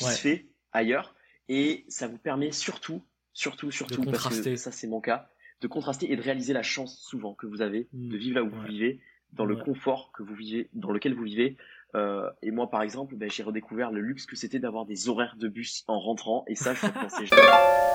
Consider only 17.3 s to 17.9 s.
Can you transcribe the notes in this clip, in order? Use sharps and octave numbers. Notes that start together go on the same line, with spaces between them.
D5
C#5
D5
F5
A5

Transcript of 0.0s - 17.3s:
Ouais. se fait ailleurs, et ça vous permet surtout, surtout, surtout, parce contraster. que ça c'est mon cas, de contraster et de réaliser la chance souvent que vous avez de vivre là où vous vivez, dans le confort que vous vivez, dans lequel vous vivez. Euh, et moi, par exemple, ben, j'ai redécouvert le luxe que c'était d'avoir des horaires de bus en rentrant, et ça, je ne pensais